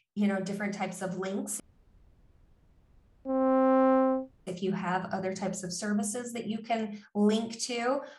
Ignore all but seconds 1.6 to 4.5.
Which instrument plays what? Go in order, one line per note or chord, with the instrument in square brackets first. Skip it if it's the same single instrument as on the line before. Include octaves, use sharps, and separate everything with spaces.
[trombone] C4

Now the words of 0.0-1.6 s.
you know different types of links.